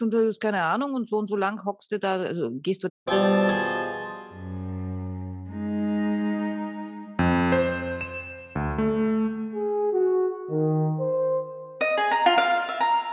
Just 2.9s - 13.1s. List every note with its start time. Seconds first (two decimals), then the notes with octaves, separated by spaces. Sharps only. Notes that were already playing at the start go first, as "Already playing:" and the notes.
3.08 B2 F3 G3 C4 A5
3.49 G#4 C6
4.32 F#2
5.49 G#3 D#4
7.19 F2
7.52 C5
8.01 E7
8.55 D2
8.78 A3
9.54 G#4
9.93 F#4
10.51 D#3
10.99 C5
11.81 D#5
11.98 G#4
12.11 A#5
12.26 F4
12.38 F5
12.69 E5
12.80 A#5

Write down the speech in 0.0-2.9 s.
und du hast keine Ahnung und so und so lang hockst du da, also gehst du